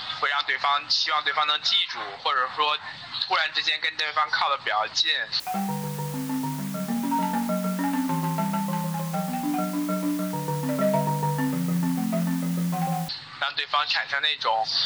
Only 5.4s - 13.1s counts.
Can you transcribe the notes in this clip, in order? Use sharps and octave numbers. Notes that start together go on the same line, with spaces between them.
F#5
G3 G5
D3
D3
D3
C4
C4
D3
G3
F#3
A#3
C#4
A#5
F#3 A5
A#3 G#5
F#3
F#3
C#4 G#5
C4 A5
E3 A5
E3 A5
G3 A5
G3 A5
E3 A5
E3
E3 G#5
F#3 G5
B3
G5
D4
F#3 F#5
D4
F#3
D4
F#3
D3
D3
C4
D5
G3 D#5
D3 E5
D3
D3
C4
F3
F3
C4
A3
F3 E5
C4
F3
F3
E3 F#5
G5
E3
F#5